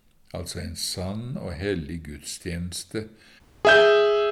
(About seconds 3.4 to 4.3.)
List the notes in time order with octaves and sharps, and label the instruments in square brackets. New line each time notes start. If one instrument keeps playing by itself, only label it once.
[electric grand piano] G#4 E5 G6